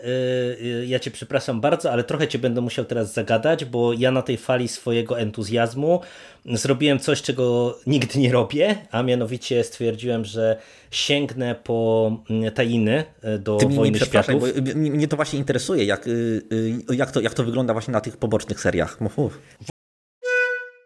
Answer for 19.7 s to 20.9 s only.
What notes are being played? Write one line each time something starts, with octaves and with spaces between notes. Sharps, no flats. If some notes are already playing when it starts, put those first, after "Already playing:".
B4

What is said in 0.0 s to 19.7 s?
e, ja Cię przepraszam bardzo, ale trochę Cię będę musiał teraz zagadać, bo ja na tej fali swojego entuzjazmu zrobiłem coś, czego nigdy nie robię, a mianowicie stwierdziłem, że sięgnę po mm, tajiny do Ty Wojny mi, Światów. Bo mnie to właśnie interesuje, jak, jak, to, jak to wygląda właśnie na tych pobocznych seriach. W